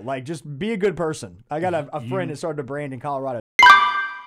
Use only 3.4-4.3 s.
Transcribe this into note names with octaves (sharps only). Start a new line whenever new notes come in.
B5 D6 G6 C7